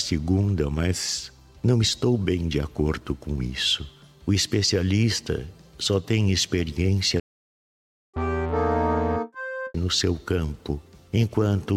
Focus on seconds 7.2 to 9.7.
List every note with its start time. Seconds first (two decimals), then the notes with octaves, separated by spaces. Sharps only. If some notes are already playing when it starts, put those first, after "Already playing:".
8.16 E2 G4
8.51 A#3 D#4 A4
9.35 C5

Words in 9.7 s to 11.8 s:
no seu campo enquanto